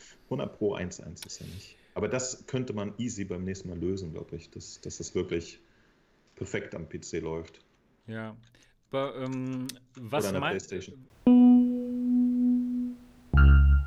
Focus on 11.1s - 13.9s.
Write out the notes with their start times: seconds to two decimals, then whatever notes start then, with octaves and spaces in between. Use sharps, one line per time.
11.27 B3
13.34 C#2 F6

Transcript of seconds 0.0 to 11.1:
100 Pro 1.1 ist ja nicht. Aber das könnte man easy beim nächsten Mal lösen, glaube ich, dass, dass das wirklich perfekt am PC läuft. Ja. Aber, ähm, was Oder Playstation.